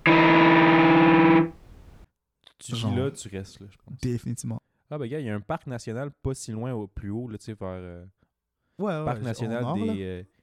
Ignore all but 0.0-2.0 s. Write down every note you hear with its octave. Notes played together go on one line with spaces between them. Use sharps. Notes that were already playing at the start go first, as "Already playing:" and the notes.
E3 D#4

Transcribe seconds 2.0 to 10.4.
Tu vis là, tu restes là, je pense. Définitivement. Ah, ben, gars, il y a un parc national pas si loin au plus haut, là, tu sais, vers. euh, Ouais, ouais. parc national nord, des, euh,